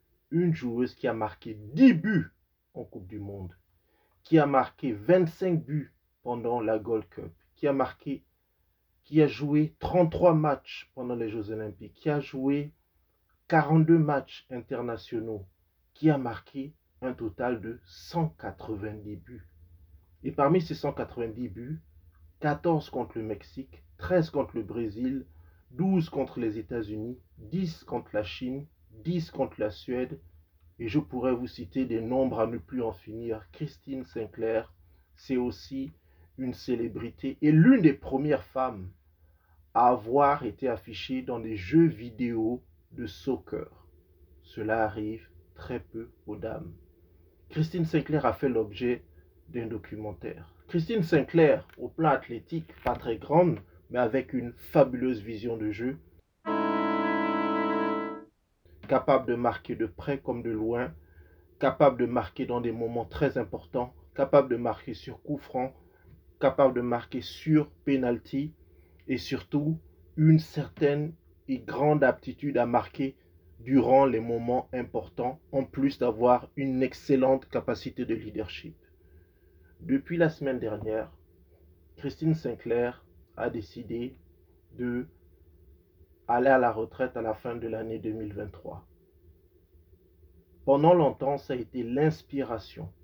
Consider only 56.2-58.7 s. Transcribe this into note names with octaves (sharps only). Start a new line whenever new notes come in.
A2 D3 G#3 C#4 D#4 E4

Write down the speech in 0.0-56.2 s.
une joueuse qui a marqué 10 buts en Coupe du Monde, qui a marqué 25 buts pendant la Gold Cup, qui a marqué qui a joué 33 matchs pendant les Jeux Olympiques, qui a joué 42 matchs internationaux, qui a marqué un total de 190 buts. Et parmi ces 190 buts, 14 contre le Mexique, 13 contre le Brésil, 12 contre les États-Unis, 10 contre la Chine, 10 contre la Suède, et je pourrais vous citer des nombres à ne plus en finir. Christine Sinclair, c'est aussi une célébrité et l'une des premières femmes avoir été affiché dans des jeux vidéo de soccer. Cela arrive très peu aux dames. Christine Sinclair a fait l'objet d'un documentaire. Christine Sinclair, au plan athlétique, pas très grande, mais avec une fabuleuse vision de jeu,